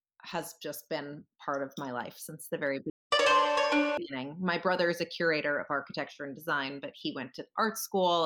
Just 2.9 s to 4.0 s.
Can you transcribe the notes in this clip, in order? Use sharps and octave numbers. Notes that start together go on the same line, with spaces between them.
D5
C#5
D4 C5
C#5
D4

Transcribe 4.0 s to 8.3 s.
beginning. My brother is a curator of architecture and design, but he went to art school